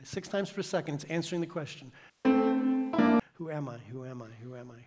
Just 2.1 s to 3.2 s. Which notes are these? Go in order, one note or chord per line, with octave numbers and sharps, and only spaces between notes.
A3 C4
E4
A#3 D4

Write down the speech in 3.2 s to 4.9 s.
who am I? Who am I? Who am I?